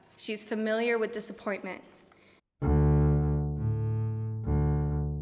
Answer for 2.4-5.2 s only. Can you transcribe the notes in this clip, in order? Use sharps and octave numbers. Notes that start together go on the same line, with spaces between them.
D2
A2
D2